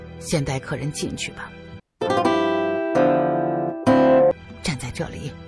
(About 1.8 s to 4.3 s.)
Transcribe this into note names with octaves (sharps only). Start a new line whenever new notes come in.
G2 F3 G4 A4
F4
E4 G4
E2 D3 F3
D2 D3 F3 C4 E4